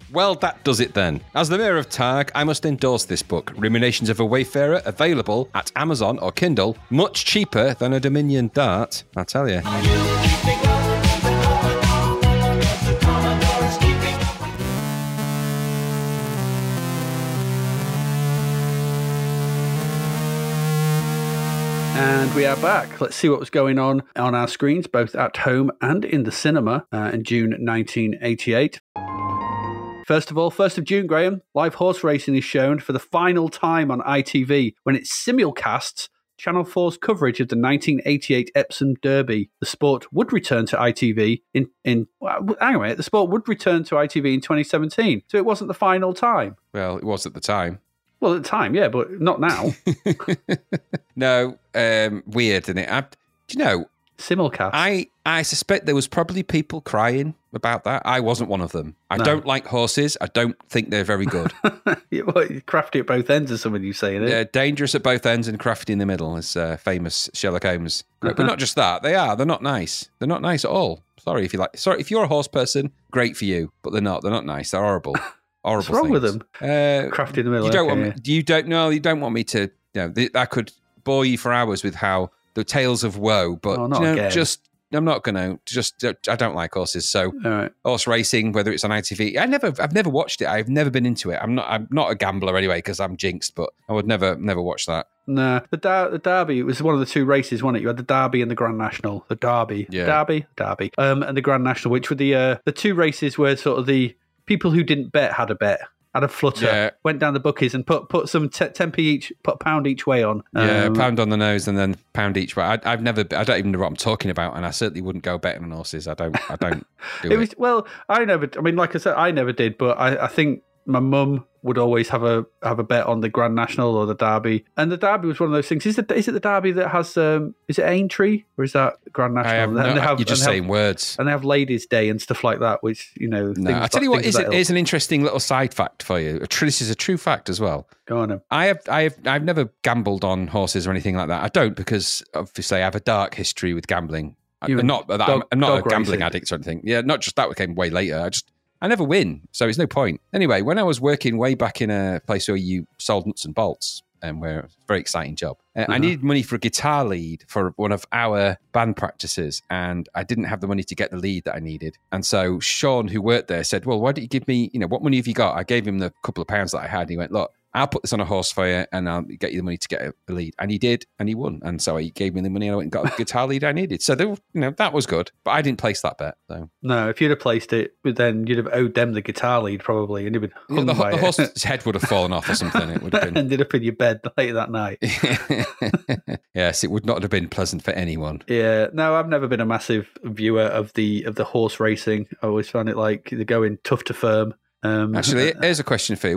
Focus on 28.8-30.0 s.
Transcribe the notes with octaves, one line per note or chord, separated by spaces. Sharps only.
G2 G#5
C6
G#1
C6
G#1 C6
A#5
A#3
A#5
F3 A#5